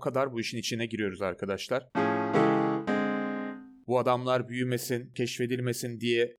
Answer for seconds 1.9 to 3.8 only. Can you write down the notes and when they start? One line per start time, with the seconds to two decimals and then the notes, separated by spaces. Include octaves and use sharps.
1.95 A2 F3 C#4 G#4
2.33 C#3 E3 G#3 G4 A4
2.87 D3 G#3 C4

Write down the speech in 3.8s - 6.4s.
Bu adamlar büyümesin, keşfedilmesin diye